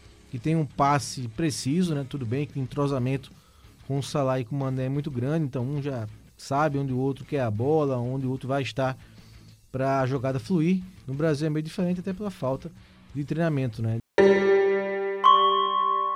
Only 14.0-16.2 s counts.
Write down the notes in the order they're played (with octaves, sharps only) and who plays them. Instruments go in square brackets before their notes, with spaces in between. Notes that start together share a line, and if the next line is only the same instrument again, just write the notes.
[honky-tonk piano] G3
[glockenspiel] C6 C#6